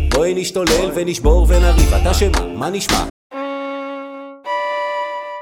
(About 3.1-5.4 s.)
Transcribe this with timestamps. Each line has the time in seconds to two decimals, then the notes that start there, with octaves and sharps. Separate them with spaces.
3.34 C#4
4.46 D5 B5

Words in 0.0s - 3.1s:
בואי נשתולל ונשבור ונריב. אתה שמה, מה נשמע?